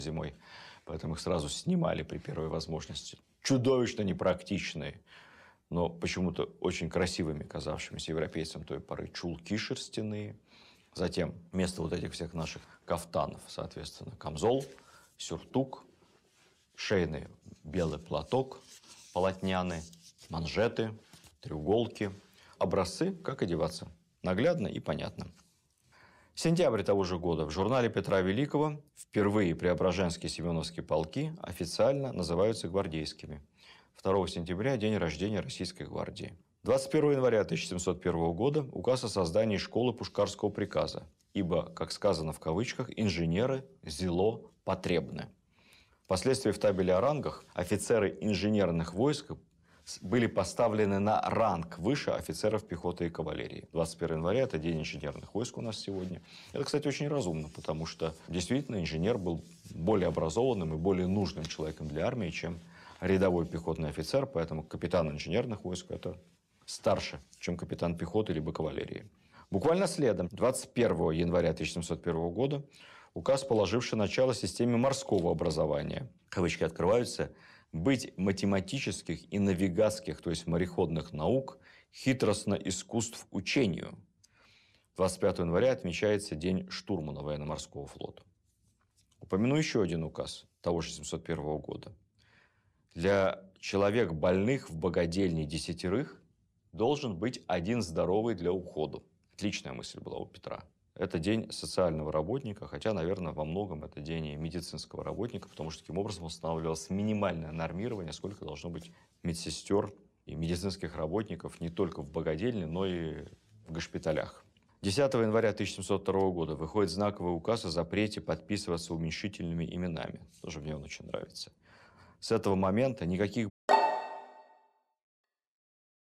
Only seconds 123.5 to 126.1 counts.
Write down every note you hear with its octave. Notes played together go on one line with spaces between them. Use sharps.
D#5 F#5 A5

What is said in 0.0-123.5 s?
зимой. Поэтому их сразу снимали при первой возможности чудовищно непрактичные, но почему-то очень красивыми казавшимися европейцам той поры чулки шерстяные. Затем вместо вот этих всех наших кафтанов, соответственно, камзол, сюртук, шейный белый платок, полотняный, манжеты, треуголки. Образцы, как одеваться. Наглядно и понятно. Сентябрь того же года в журнале Петра Великого впервые Преображенские Семеновские полки официально называются гвардейскими. 2 сентября– день рождения Российской гвардии. 21 января 1701 года указ о создании школы Пушкарского приказа, ибо, как сказано в кавычках, инженеры зело потребны. Впоследствии в табеле о рангах офицеры инженерных войск были поставлены на ранг выше офицеров пехоты и кавалерии. 21 января– это День инженерных войск у нас сегодня. Это, кстати, очень разумно, потому что действительно инженер был более образованным и более нужным человеком для армии, чем рядовой пехотный офицер, поэтому капитан инженерных войск– это старше, чем капитан пехоты либо кавалерии. Буквально следом, 21 января 1701 года, указ, положивший начало системе морского образования. Кавычки открываются– быть математических и навигатских, то есть мореходных наук, хитростно искусств учению. 25 января отмечается День штурмана военно-морского флота. Упомяну еще один указ того же 701 года. Для человек больных в богадельне десятерых должен быть один здоровый для ухода. Отличная мысль была у Петра. Это день социального работника, хотя, наверное, во многом это день медицинского работника, потому что таким образом устанавливалось минимальное нормирование, сколько должно быть медсестер и медицинских работников не только в богадельне, но и в госпиталях. 10 января 1702 года выходит знаковый указ о запрете подписываться уменьшительными именами. Тоже мне он очень нравится. С этого момента никаких